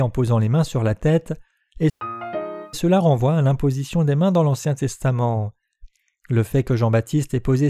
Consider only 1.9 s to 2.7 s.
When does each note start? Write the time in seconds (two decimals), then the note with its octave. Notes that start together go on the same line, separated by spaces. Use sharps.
2.01 A#2 D#6
2.21 F5
2.33 F3 G#3 D#4 D#5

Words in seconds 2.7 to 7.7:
cela renvoie à l'imposition des mains dans l'Ancien Testament. Le fait que Jean-Baptiste ait posé